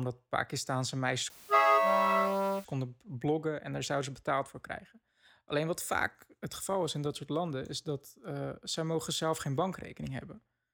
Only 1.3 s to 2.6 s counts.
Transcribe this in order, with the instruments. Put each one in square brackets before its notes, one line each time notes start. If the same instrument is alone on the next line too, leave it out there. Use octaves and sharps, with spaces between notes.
[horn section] D#4 C#5 E5 [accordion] G#4
[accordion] G3